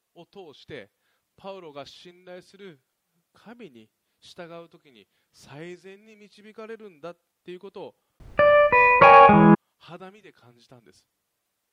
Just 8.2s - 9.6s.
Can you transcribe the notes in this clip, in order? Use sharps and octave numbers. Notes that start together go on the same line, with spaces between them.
D5
B4
A#4 C#5 D#5 G5 G#5
E3 G#3